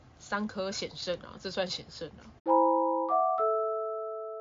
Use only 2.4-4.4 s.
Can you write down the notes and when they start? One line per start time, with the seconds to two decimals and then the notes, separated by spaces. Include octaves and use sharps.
2.46 E4 C5 G#5 A#5 B5
3.09 E5 F#5 D6
3.38 A4 E5 E6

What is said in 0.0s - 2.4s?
三颗险胜啊，这算险胜啊。